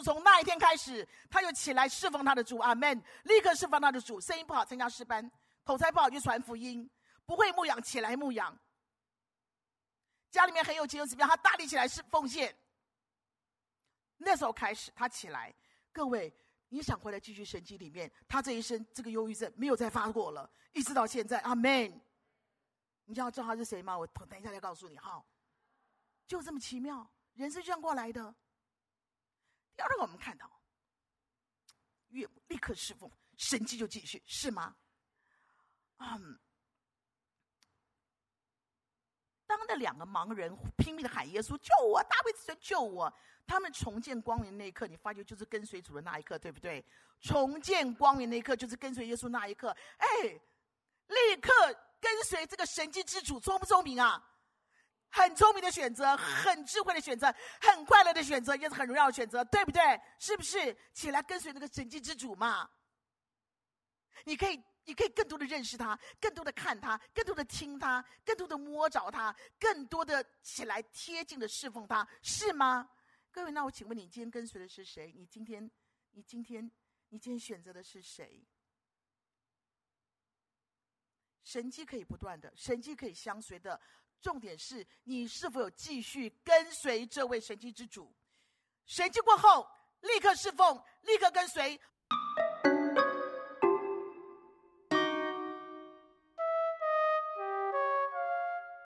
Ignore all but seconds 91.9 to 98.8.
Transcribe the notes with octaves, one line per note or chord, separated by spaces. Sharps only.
D6 D#6
D#5 E5
C#4 D4 F#4 C#5 F#6 B6
C5 C#5 C#6 D#6 G#6
F4 G4 A5
D#4 F#4 D6
E5
D#5
G4
C#5
F5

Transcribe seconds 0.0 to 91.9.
从那一天开始，他就起来侍奉他的主，阿门。立刻侍奉他的主。声音不好参加诗班，口才不好就传福音，不会牧养起来牧养。家里面很有钱有怎么样？他大力起来是奉献。那时候开始，他起来。各位，你想回来继续神迹里面，他这一生这个忧郁症没有再发过了，一直到现在，阿门。你知道知道他是谁吗？我等一下再告诉你哈。就这么奇妙，人是这样过来的。第二个，我们看到，岳母立刻侍奉，神迹就继续，是吗？嗯。当那两个盲人拼命的喊耶稣救我，大卫子孙救我，他们重见光明那一刻，你发觉就是跟随主的那一刻，对不对？重见光明那一刻，就是跟随耶稣那一刻。哎，立刻。跟随这个神迹之主，聪不聪明啊？很聪明的选择，很智慧的选择，很快乐的选择，也是很荣耀的选择，对不对？是不是？起来跟随那个神迹之主嘛？你可以，你可以更多的认识他，更多的看他，更多的听他，更多的摸着他，更多的起来贴近的侍奉他，是吗？各位，那我请问你，今天跟随的是谁？你今天，你今天，你今天选择的是谁？神迹可以不断的，神迹可以相随的，重点是你是否有继续跟随这位神迹之主。神迹过后，立刻侍奉，立刻跟随。